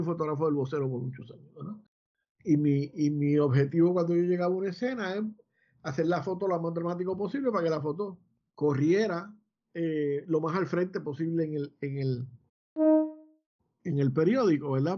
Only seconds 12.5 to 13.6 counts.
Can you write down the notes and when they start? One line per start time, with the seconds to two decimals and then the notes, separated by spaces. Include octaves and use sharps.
12.77 D#4